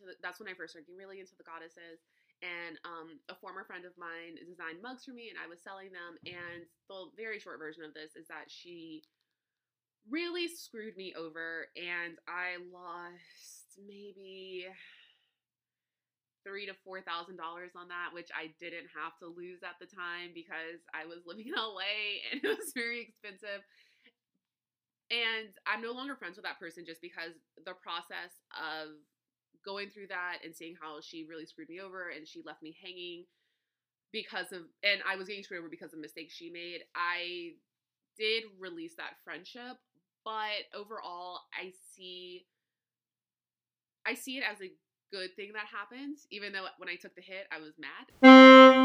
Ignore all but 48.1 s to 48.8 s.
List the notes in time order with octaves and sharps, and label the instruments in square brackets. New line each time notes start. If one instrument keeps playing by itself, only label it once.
[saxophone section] C4